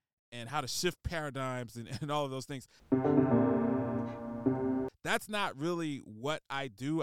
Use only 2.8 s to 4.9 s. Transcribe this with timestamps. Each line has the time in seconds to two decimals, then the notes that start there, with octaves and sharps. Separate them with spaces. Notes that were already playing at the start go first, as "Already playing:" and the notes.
2.92 C3
3.04 D3
3.17 C3
3.31 A#2
4.46 C3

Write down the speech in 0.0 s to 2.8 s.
and how to shift paradigms and, and all of those things.